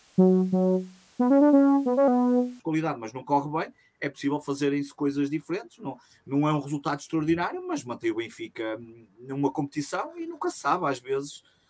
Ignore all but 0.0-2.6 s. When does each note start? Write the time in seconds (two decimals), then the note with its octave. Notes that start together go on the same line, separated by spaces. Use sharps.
0.18 F#3
0.52 F#3
1.19 B3
1.30 C#4
1.41 D4
1.53 C#4
1.86 B3
1.97 C#4
2.08 B3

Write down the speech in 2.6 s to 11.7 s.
qualidade, mas não corre bem, é possível fazerem-se coisas diferentes. Não, não é um resultado extraordinário, mas mantém o Benfica numa competição e nunca sabe, às vezes.